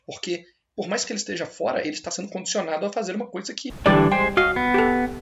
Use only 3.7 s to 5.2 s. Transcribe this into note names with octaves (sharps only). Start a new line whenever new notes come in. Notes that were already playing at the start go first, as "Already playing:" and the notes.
D3 E3 G3 D4 G4 D5
G#3 C5 G5
F#4 D#5 F5
B3
G4 A4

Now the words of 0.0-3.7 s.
Porque, por mais que ele esteja fora, ele está sendo condicionado a fazer uma coisa que